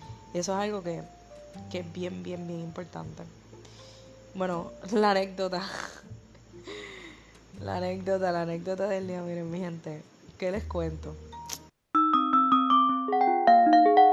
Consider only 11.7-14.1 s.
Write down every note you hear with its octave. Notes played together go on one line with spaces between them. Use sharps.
D#4 E6
C4 D#6
C4 E6
C4 D#6
C4 D6
C4
G#4 F#5
G5
F4
A#3 F5
D#4
F5
G#4
F#5